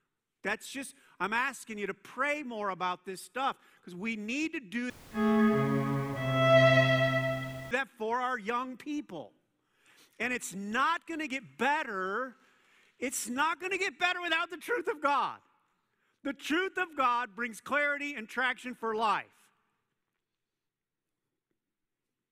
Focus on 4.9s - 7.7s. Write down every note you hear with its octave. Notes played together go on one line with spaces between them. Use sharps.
A3 G#4
C#3
C3 E5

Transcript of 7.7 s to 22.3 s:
that for our young people. And it's not going to get better. It's not going to get better without the truth of God. The truth of God brings clarity and traction for life.